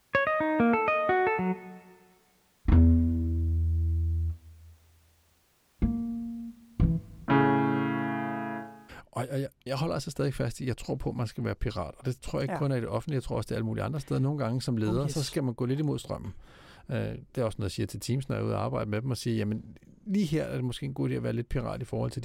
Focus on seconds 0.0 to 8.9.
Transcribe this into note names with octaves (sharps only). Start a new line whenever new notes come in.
C#5
D#5
D#4
A#3
A4
D#5
F#4
A4
F#3
E2 E4
A#3
E3 E4
A2 C#3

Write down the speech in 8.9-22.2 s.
Og jeg, jeg holder altså stadig fast i, jeg tror på, at man skal være pirat, og det tror jeg ikke ja. kun er i det offentlige, jeg tror også, det er alle mulige andre steder. Nogle gange som leder, oh, yes. så skal man gå lidt imod strømmen. Øh, det er også noget, jeg siger til teams, når jeg er ude og arbejde med dem, og sige, jamen lige her er det måske en god idé at være lidt pirat i forhold til